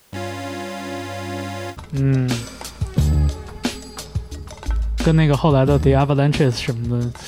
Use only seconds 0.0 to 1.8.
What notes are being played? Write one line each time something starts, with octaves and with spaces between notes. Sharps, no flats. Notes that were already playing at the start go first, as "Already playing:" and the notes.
G2 C#4 F4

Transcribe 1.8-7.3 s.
嗯，跟那个后来的 The Avalanches 什么